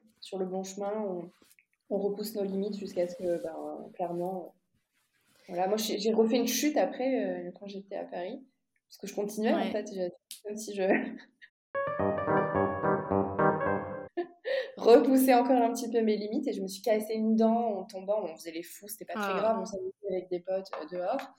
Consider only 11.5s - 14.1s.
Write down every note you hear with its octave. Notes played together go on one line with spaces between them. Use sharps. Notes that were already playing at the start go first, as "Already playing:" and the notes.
C#5
D5
G2 D#5
D5
D#3 G3 B3
D5
G2 C#5
D#3 G3 B3
G2
D#3 G3 B3
C#5
G2 C5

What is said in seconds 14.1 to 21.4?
repoussais encore un petit peu mes limites et je me suis cassé une dent en tombant. On faisait les fous, c'était pas très ah. grave, on s'amusait avec des potes euh, dehors.